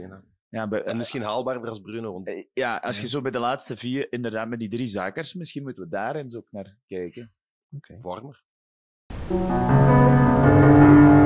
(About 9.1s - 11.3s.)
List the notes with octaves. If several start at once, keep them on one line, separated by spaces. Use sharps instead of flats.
F#3
B2
C#2
B3
B3
C#2
G1
G1
G2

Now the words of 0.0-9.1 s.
hè. Ja, bij, En misschien haalbaarder als Bruno. Want eh, ja, als je zo bij de laatste vier, inderdaad, met die drie zakers, misschien moeten we daar eens ook naar kijken. Vormer.